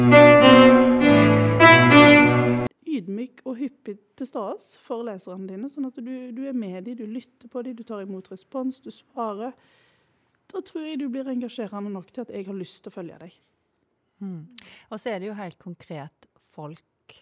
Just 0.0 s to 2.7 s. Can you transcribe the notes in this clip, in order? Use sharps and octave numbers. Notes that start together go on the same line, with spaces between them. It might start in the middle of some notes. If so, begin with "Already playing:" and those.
Already playing: B2
D4
B2 C4
A2 E3 D4
B2 E4
D4
B2